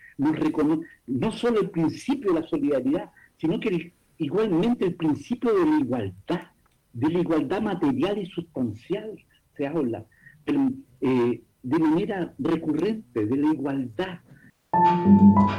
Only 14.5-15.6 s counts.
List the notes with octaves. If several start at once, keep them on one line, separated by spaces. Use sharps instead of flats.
F3 A5
F3
G2
G2
B5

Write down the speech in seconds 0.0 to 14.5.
nos reconoce no solo el principio de la solidaridad, sino que igualmente el principio de la igualdad, de la igualdad material y sustancial, se habla, eh, de manera recurrente, de la igualdad,